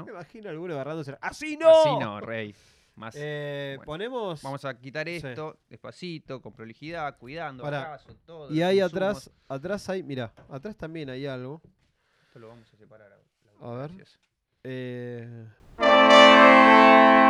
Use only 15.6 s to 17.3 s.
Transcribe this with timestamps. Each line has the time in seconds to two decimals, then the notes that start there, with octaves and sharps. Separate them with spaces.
15.79 A3 C4 E4 D5
16.08 D5
16.36 C5
16.65 A4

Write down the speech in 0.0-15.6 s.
Me imagino alguno agarrándose. ¡Así no! Así no, rey. Más. Eh, Bueno, ponemos. Vamos a quitar Sí. esto despacito, con prolijidad, cuidando, Pará. acaso, todo. Y ahí atrás, atrás hay, mira, atrás también hay algo. Esto lo vamos a separar. Agus. A ver. Eh,